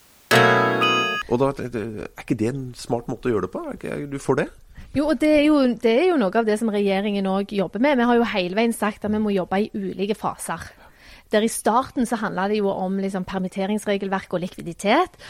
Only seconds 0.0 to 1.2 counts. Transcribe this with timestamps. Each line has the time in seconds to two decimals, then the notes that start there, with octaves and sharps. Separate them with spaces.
0.31 B2 F#3 A3 A#3 C#4 E4 G#6
0.81 D#6 D#7 F#7